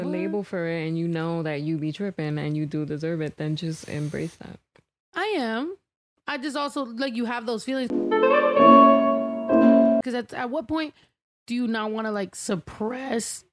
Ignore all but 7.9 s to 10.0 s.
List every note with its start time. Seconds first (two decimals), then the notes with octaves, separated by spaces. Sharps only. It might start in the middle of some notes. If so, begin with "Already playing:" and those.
Already playing: G#3 B3 D4 F4
8.12 A4
8.23 C5
8.30 C#5
8.34 D5
8.57 A#3 C#4 E4 C#5
9.49 A#3 C#4 E4 C5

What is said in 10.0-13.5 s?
because at, at what point do you not want to like suppress?